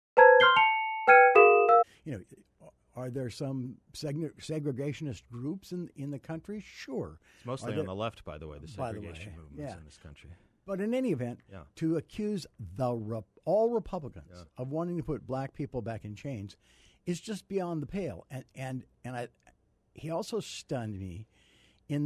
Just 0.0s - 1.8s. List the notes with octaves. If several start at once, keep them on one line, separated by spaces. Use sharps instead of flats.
B4 C5 A5 A#5 G#6
C6 F6 G6 C7 G7
A5 C#7 F7
B4 G5 F6 G#6 C#7 D#7
F#4 G#4 A#4 F5 D#6 E7
A#4 F5 E6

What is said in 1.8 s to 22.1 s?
you know, are there some seg- segregationist groups in in the country? Sure, It's mostly Are on the left, by the way, the By the way, movements yeah. in this country. But in any event, Yeah. to accuse the Rep- all Republicans of wanting to put black people back in chains is just beyond the pale. And and and I, he also stunned me in